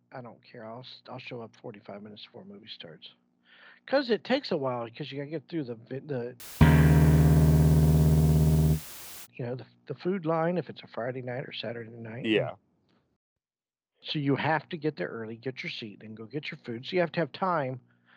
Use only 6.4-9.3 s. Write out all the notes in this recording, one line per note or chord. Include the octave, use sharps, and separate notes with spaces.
D#2 C#3